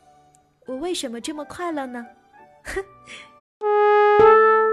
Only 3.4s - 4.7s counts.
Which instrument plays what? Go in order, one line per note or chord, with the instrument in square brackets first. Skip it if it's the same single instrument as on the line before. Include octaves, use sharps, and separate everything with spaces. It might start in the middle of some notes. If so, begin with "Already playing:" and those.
[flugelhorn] G#4
[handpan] A4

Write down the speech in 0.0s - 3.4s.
：“我为什么这么快乐呢？”哼，